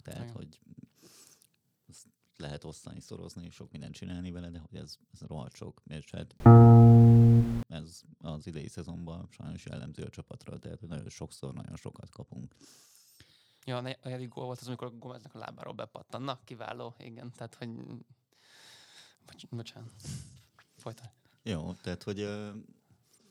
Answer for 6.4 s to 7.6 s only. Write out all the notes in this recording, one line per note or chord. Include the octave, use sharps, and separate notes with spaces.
A#2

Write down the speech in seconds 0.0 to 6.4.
Tehát, Igen. hogy lehet osztani, szorozni, sok mindent csinálni vele, de hogy ez, ez rohadt sok, és hát